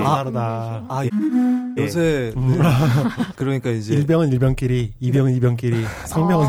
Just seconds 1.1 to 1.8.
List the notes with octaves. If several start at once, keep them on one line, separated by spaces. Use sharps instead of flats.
G#3
D#4
B3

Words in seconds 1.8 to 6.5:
요새 음. 그러니까 이제 일병은 일병끼리, 이병은 이병끼리, 성병은 아.